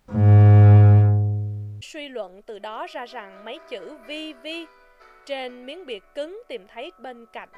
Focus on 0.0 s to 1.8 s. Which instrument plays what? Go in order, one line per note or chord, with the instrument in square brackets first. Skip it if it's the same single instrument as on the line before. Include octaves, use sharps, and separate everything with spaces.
[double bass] G#2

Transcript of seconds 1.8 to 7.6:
suy luận từ đó ra rằng mấy chữ VV trên miếng bìa cứng tìm thấy bên cạnh